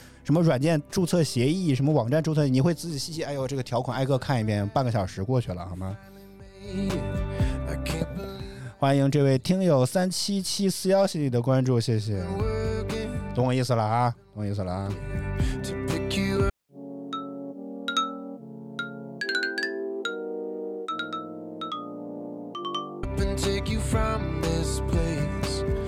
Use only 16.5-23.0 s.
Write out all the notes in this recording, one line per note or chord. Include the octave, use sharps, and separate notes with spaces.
C#3 F#3 A3 C#4
E6
G3 A#3 C#4
F6
E6
C#3 F3 A3
F6
A3 C4 E4 G4 G#6
G6
F#6
G6
G#6
A6
G3 B3 D#4 F#4 A#4 F6
A2 F3 A#3 D#4 E6
F6
E6
E6
A#2 F3 G#3 B3 D4 D#6
D3 G3 B3 D4 F4 D6
C#6
D6